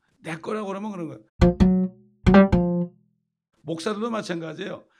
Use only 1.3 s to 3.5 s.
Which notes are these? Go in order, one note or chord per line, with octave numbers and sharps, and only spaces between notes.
F3
F#3
F#3
G3
F3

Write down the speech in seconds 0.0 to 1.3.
내 거라고 그러면 그런 거예요.